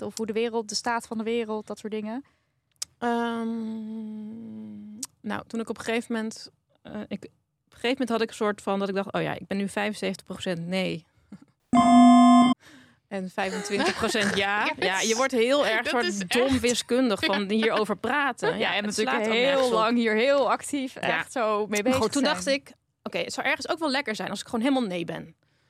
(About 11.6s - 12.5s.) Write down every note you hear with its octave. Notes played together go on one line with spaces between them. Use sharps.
B3 F5 C6